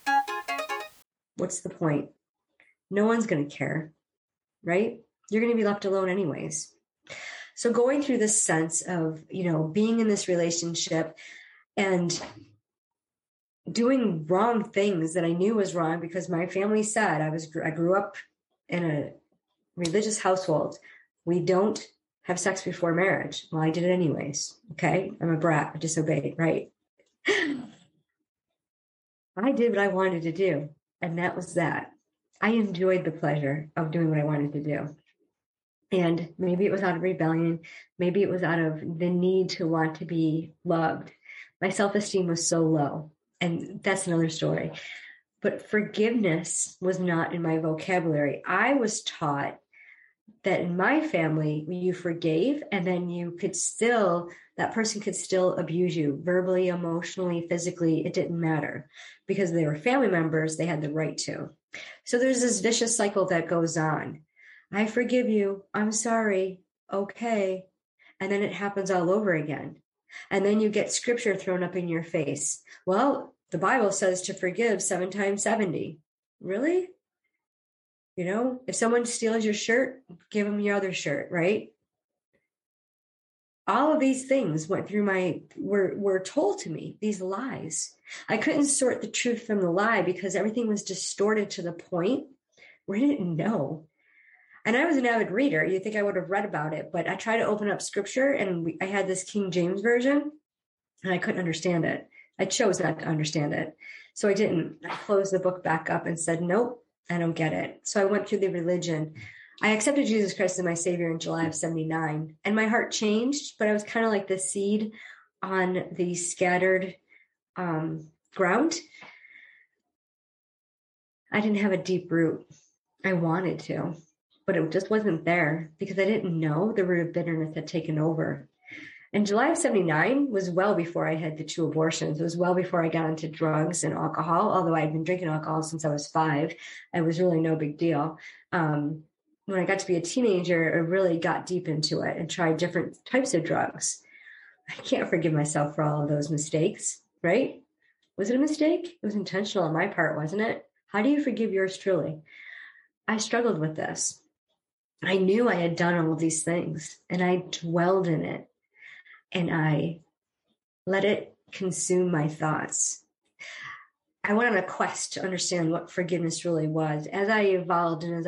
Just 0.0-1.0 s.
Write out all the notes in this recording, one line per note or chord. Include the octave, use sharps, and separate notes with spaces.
C#4 G#5
F4 G#4
C#4 F5
D#5
F4 G#4 C#5
D#5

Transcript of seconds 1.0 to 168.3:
what's the point? No one's going to care, right? You're going to be left alone anyways. So going through this sense of, you know, being in this relationship and doing wrong things that I knew was wrong because my family said I was I grew up in a religious household. We don't have sex before marriage. Well, I did it anyways. Okay. I'm a brat. I disobeyed, right? I did what I wanted to do, and that was that. I enjoyed the pleasure of doing what I wanted to do. And maybe it was out of rebellion. Maybe it was out of the need to want to be loved. My self esteem was so low. And that's another story. But forgiveness was not in my vocabulary. I was taught that in my family, you forgave and then you could still, that person could still abuse you verbally, emotionally, physically. It didn't matter because they were family members. They had the right to. So there's this vicious cycle that goes on. I forgive you. I'm sorry. Okay. And then it happens all over again. And then you get scripture thrown up in your face. Well, the Bible says to forgive seven times 70. Really? You know, if someone steals your shirt, give them your other shirt, right? All of these things went through my were were told to me, these lies. I couldn't sort the truth from the lie because everything was distorted to the point where I didn't know. And I was an avid reader. You think I would have read about it, but I tried to open up scripture and we, I had this King James version and I couldn't understand it. I chose not to understand it. So I didn't. I closed the book back up and said, nope, I don't get it. So I went through the religion I accepted Jesus Christ as my Savior in July of 79, and my heart changed, but I was kind of like the seed on the scattered um, ground. I didn't have a deep root. I wanted to, but it just wasn't there because I didn't know the root of bitterness had taken over. And July of 79 was well before I had the two abortions. It was well before I got into drugs and alcohol, although I had been drinking alcohol since I was five. It was really no big deal. Um, when I got to be a teenager, I really got deep into it and tried different types of drugs. I can't forgive myself for all of those mistakes, right? Was it a mistake? It was intentional on my part, wasn't it? How do you forgive yours truly? I struggled with this. I knew I had done all of these things and I dwelled in it and I let it consume my thoughts. I went on a quest to understand what forgiveness really was. As I evolved and as